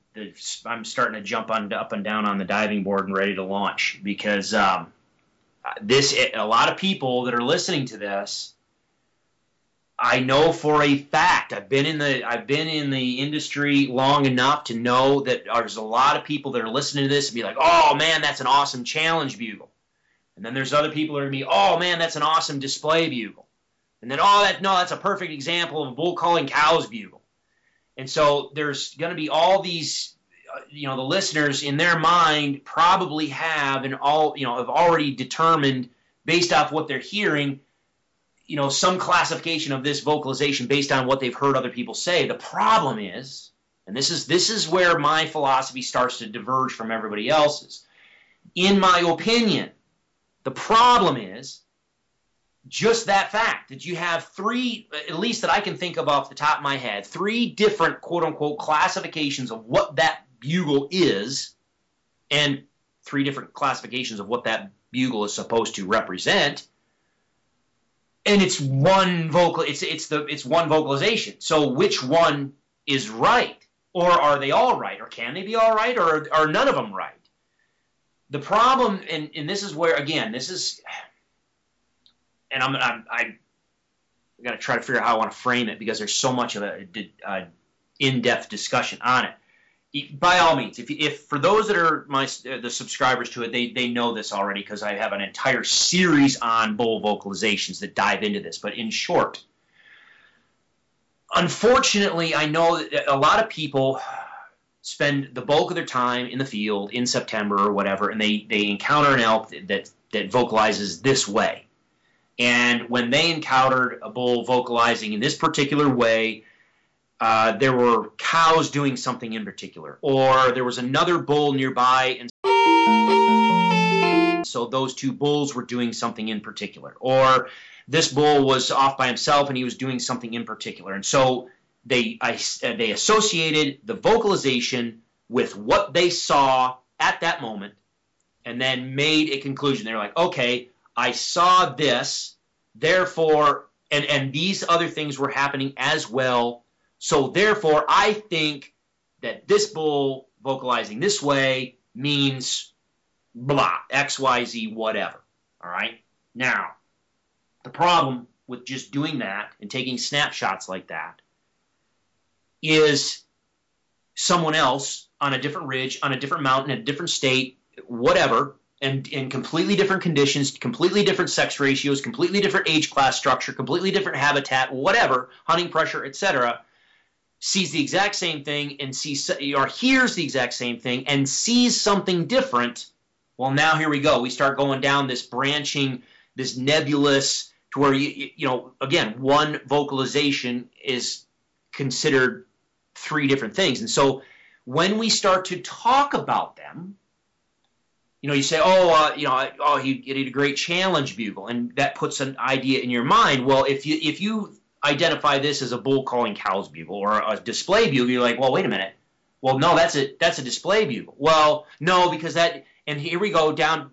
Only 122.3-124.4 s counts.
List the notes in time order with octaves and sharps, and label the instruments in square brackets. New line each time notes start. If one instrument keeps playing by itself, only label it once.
[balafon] G4 [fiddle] A#4
[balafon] E4
A3
[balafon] G4 [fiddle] A#4
[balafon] A3
F3
[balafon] F3 [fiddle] A4
[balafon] G4
[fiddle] F4
[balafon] E4